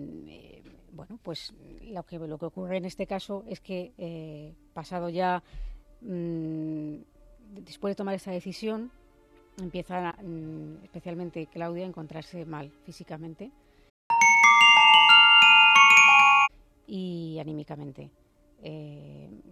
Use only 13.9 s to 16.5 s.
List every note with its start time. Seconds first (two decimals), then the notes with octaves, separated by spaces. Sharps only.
14.10 A#5
14.21 C#7
14.44 D6 C7
14.61 F7
14.77 A5
14.94 F#7
15.09 F6 F7
15.42 A5 D#7
15.75 C#6 C#7
15.90 D#7
15.97 D7
16.08 G#5
16.20 D7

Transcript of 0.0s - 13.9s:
eh, bueno, pues lo que, lo que ocurre en este caso es que eh, pasado ya, mm, después de tomar esta decisión, empieza mm, especialmente Claudia a encontrarse mal físicamente